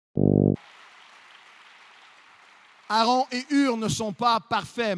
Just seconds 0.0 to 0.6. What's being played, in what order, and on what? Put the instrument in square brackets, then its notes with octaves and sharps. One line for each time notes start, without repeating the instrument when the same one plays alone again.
[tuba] G1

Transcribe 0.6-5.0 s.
Aaron et Hur ne sont pas parfaits.